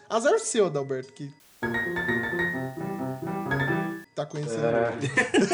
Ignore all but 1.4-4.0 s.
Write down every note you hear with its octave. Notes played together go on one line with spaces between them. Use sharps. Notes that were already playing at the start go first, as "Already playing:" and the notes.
A#2 G#6
A#6
F3
A6
A#2 A#6
A6
F3
A#6
C3
E3 G3
C3
E3 G3
C#3
G#6
A6
E3 G3